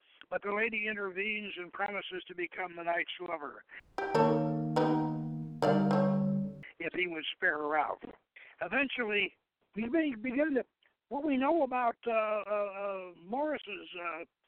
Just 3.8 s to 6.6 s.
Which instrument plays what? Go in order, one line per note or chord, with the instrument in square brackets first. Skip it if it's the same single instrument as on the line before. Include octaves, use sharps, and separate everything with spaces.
[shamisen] G4 [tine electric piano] G5
[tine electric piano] D#3 A#3 [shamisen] D#4 A4 C#5
[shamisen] B3 D#4 G4
[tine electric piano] D3 G3 [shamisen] D#3 D5 F5
[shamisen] C4 C#5